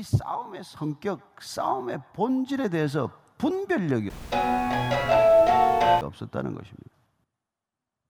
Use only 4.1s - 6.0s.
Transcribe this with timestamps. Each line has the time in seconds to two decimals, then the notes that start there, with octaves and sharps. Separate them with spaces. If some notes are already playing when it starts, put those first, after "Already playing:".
4.32 F#3 B3 C#4
4.70 B2 G#5
4.91 C#3 C4 C#4
5.09 E4 F#4 A4 E5
5.46 A#3 F#4 A4
5.81 A#2 F3 D4